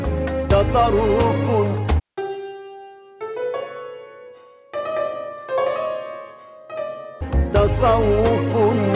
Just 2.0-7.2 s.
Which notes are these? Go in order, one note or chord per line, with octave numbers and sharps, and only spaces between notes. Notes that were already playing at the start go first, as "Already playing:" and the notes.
G4
A4
B4
C#5
D5
D#5
D5
C5
C#5
D5
D#5
D#5
D5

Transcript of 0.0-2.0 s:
تطرف